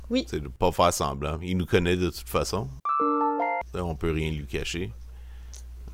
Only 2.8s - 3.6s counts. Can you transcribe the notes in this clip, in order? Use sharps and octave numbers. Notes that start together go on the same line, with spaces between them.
D6 E6
D4 A#4
A5
C5 F5 A#5 C7